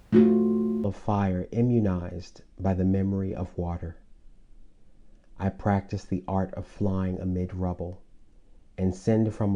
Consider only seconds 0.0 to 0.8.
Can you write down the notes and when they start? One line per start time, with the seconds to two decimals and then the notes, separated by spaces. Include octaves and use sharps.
0.13 A3 F4 F#4